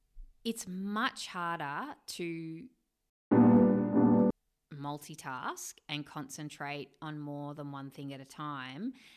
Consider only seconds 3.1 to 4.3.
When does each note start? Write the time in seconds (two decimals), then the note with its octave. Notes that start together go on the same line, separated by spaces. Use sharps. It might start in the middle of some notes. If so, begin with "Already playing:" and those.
3.31 A#2 G3 B3 D4
3.93 A#2 G3 B3 D4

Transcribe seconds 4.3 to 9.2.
multitask and concentrate on more than one thing at a time.